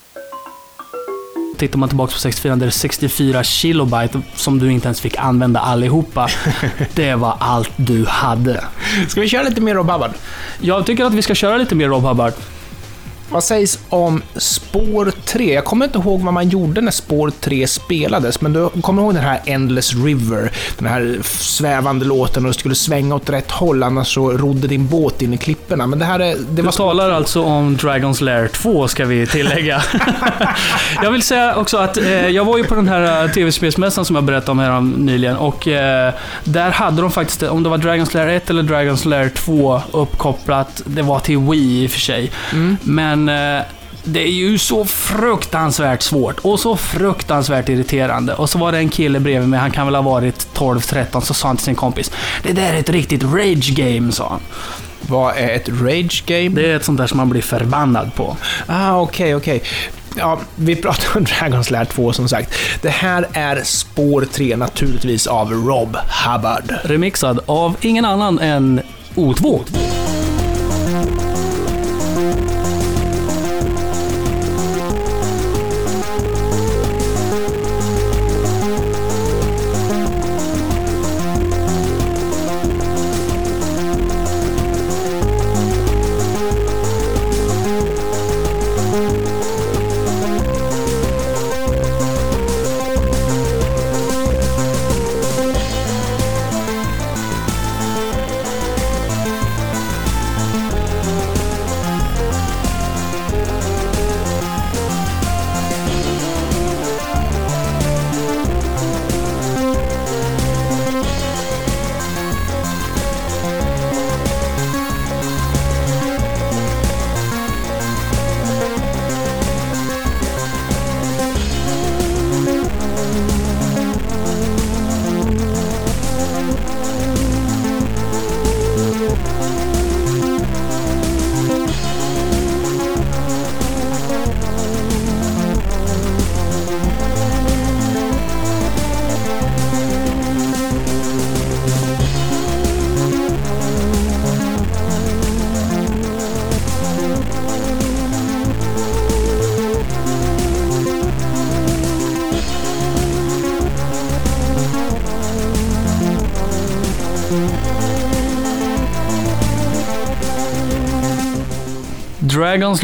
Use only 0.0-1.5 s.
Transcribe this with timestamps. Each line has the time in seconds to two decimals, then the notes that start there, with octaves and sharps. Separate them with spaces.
0.16 C#5
0.32 C6
0.46 B5
0.79 D6
0.94 B4
1.08 G4
1.36 E4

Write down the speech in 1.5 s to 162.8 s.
tittar man tillbaka på 64 där det är 64 kilobyte som du inte ens fick använda allihopa. det var allt du hade. Ska vi köra lite mer Rob Hubbard? Jag tycker att vi ska köra lite mer Rob Hubbard. Vad sägs om spår 3? Jag kommer inte ihåg vad man gjorde när spår 3 spelades, men du kommer ihåg den här Endless River? Den här svävande låten och du skulle svänga åt rätt håll, annars så rodde din båt in i klipporna. Men det här är... Det Du talar alltså om Dragon's Lair 2, ska vi tillägga. jag vill säga också att eh, jag var ju på den här eh, tv-spelsmässan som jag berättade om här nyligen och eh, där hade de faktiskt, om det var Dragon's Lair 1 eller Dragon's Lair 2 uppkopplat, det var till Wii i och för sig. Mm. Men eh, det är ju så fruktansvärt svårt och så fruktansvärt irriterande. Och så var det en kille bredvid mig, han kan väl ha varit 12-13, så sa han till sin kompis Det där är ett riktigt rage game, sa han. Vad är ett rage game? Det är ett sånt där som man blir förbannad på. Ah, okej, okej. Ja, vi pratar om Dragon's Lair 2 som sagt. Det här är spår 3 naturligtvis av Rob Hubbard. Remixad av ingen annan än O2. Dragon's